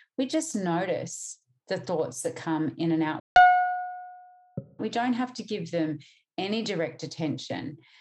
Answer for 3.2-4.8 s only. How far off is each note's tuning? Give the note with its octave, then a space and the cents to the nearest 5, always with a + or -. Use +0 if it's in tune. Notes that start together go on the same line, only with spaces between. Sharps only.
F#5 -35